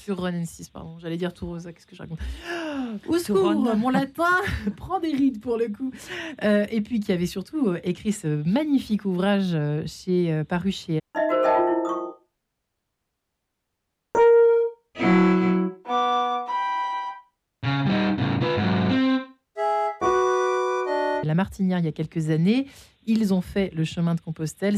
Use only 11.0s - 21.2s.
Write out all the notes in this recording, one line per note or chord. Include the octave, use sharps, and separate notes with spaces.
D#4 D#5 E5
F#4 A#4 C5
A4 A#4 D#5 E5 G5 A5
F4
E4
C#6 D#6
A#4
F#3 E4
B3 D6
G5 B5
C#3
G3 D#4
A2 C#3
F4 B4
G#2 F#3
C4
G#4 E5
F#4 B4 D6
D4 D#5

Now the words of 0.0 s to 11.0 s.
Turonensis, pardon. J'allais dire Tourosa, qu'est-ce que je raconte? Au secours, mon latin prend des rides pour le coup. Euh, et puis qui avait surtout euh, écrit ce magnifique ouvrage euh, chez, paru chez